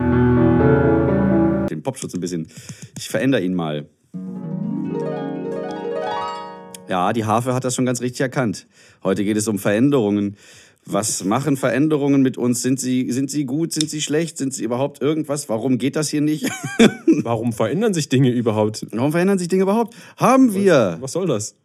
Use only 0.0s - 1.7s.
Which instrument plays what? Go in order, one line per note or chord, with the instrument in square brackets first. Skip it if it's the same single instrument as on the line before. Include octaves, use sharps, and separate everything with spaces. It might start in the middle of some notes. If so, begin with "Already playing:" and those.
Already playing: [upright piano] E2 B2
B2
E2
C#3 A4
E3
G3
E3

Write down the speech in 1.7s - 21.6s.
dem Popschutz ein bisschen, ich verändere ihn mal. Ja, die Harfe hat das schon ganz richtig erkannt. Heute geht es um Veränderungen. Was machen Veränderungen mit uns? Sind sie, sind sie gut? Sind sie schlecht? Sind sie überhaupt irgendwas? Warum geht das hier nicht? Warum verändern sich Dinge überhaupt? Warum verändern sich Dinge überhaupt? Haben wir Was soll das?